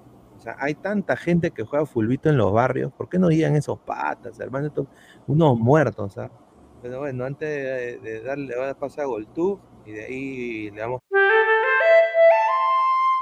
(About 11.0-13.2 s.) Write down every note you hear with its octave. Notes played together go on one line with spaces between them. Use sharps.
G4
A4
A4
C5
E5
E5
A5
C6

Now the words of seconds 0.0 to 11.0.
O sea, hay tanta gente que juega fulbito en los barrios, ¿por qué no digan esos patas, hermano? unos muertos, ¿ah? Pero bueno, antes de, de darle, a pasar a Goltú, y de ahí le damos